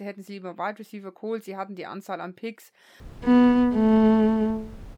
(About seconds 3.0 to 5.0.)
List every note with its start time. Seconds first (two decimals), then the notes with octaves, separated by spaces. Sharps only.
3.24 B3
3.74 A3